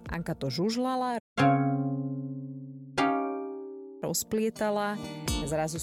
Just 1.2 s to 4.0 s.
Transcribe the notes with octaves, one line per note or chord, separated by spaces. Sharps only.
C#3 C4 C5 C#5 F5
C#4 D#4 G4 F5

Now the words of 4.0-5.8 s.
rozplietala, zrazu